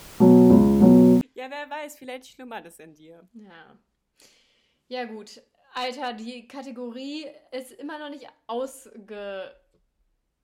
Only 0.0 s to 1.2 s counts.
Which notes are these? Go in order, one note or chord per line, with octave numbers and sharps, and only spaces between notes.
B2 F#3 B3
C#2
B2 F#3 B3